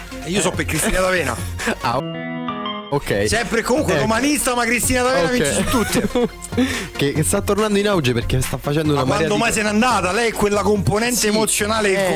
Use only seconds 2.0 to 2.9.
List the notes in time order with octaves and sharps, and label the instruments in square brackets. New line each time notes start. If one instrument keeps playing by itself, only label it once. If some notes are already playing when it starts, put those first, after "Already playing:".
Already playing: [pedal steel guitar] E3
B3
G#3 D6
C6